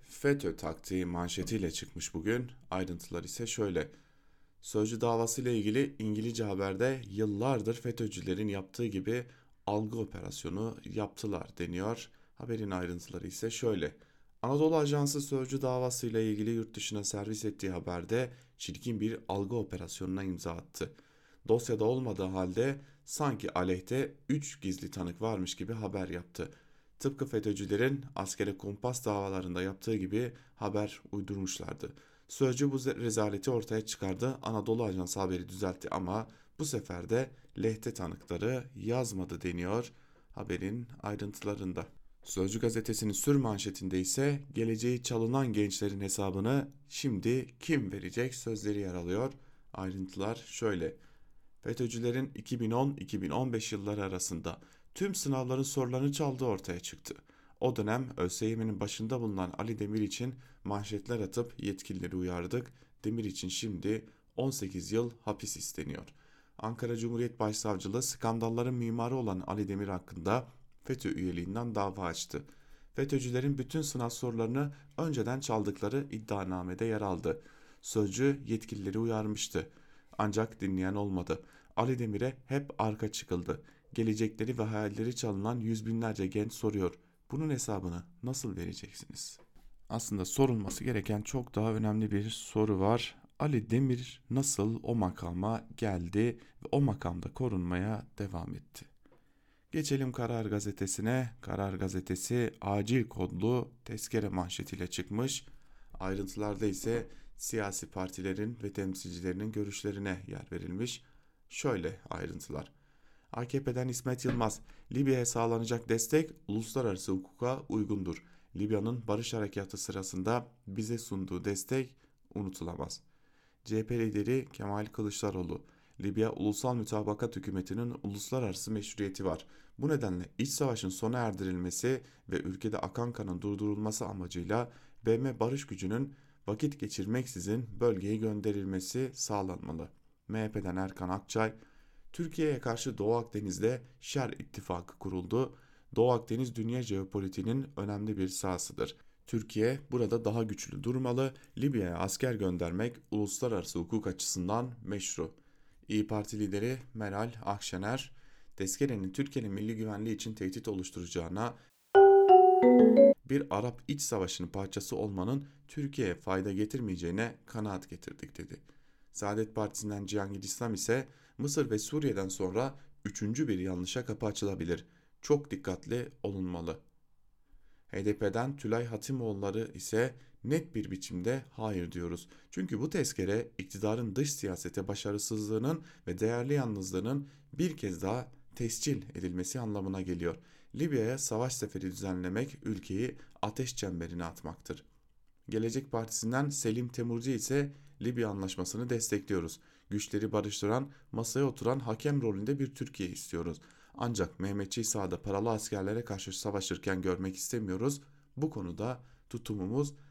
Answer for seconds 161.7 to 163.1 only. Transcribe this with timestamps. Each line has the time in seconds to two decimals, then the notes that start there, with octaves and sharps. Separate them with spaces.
161.95 G4 G5
162.29 F#4 F#5
162.63 B3 B4
162.79 A3 A4
162.97 C#4 C#5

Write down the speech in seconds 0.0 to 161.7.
FETÖ taktiği manşetiyle çıkmış bugün. Ayrıntılar ise şöyle. Sözcü davası ile ilgili İngilizce haberde yıllardır FETÖ'cülerin yaptığı gibi algı operasyonu yaptılar deniyor. Haberin ayrıntıları ise şöyle. Anadolu Ajansı Sözcü davasıyla ilgili yurt dışına servis ettiği haberde çirkin bir algı operasyonuna imza attı. Dosyada olmadığı halde sanki aleyhte 3 gizli tanık varmış gibi haber yaptı. Tıpkı FETÖ'cülerin askere kumpas davalarında yaptığı gibi haber uydurmuşlardı. Sözcü bu rezaleti ortaya çıkardı. Anadolu Ajansı haberi düzeltti ama bu sefer de lehte tanıkları yazmadı deniyor haberin ayrıntılarında. Sözcü gazetesinin sür manşetinde ise geleceği çalınan gençlerin hesabını şimdi kim verecek sözleri yer alıyor. Ayrıntılar şöyle. FETÖ'cülerin 2010-2015 yılları arasında tüm sınavların sorularını çaldığı ortaya çıktı. O dönem ÖSYM'nin başında bulunan Ali Demir için manşetler atıp yetkilileri uyardık. Demir için şimdi 18 yıl hapis isteniyor. Ankara Cumhuriyet Başsavcılığı skandalların mimarı olan Ali Demir hakkında FETÖ üyeliğinden dava açtı. FETÖ'cülerin bütün sınav sorularını önceden çaldıkları iddianamede yer aldı. Sözcü yetkilileri uyarmıştı. Ancak dinleyen olmadı. Ali Demir'e hep arka çıkıldı. Gelecekleri ve hayalleri çalınan yüz binlerce genç soruyor. Bunun hesabını nasıl vereceksiniz? Aslında sorulması gereken çok daha önemli bir soru var. Ali Demir nasıl o makama geldi ve o makamda korunmaya devam etti? Geçelim Karar Gazetesi'ne. Karar Gazetesi acil kodlu tezkere manşetiyle çıkmış. Ayrıntılarda ise siyasi partilerin ve temsilcilerinin görüşlerine yer verilmiş. Şöyle ayrıntılar. AKP'den İsmet Yılmaz, Libya'ya sağlanacak destek uluslararası hukuka uygundur. Libya'nın barış harekatı sırasında bize sunduğu destek unutulamaz. CHP lideri Kemal Kılıçdaroğlu, Libya Ulusal Mütabakat Hükümeti'nin uluslararası meşruiyeti var. Bu nedenle iç savaşın sona erdirilmesi ve ülkede akan kanın durdurulması amacıyla BM barış gücünün vakit geçirmeksizin bölgeye gönderilmesi sağlanmalı. MHP'den Erkan Akçay, Türkiye'ye karşı Doğu Akdeniz'de Şer İttifakı kuruldu. Doğu Akdeniz dünya jeopolitiğinin önemli bir sahasıdır. Türkiye burada daha güçlü durmalı, Libya'ya asker göndermek uluslararası hukuk açısından meşru. İyi Parti lideri Meral Akşener, tezkerenin Türkiye'nin milli güvenliği için tehdit oluşturacağına,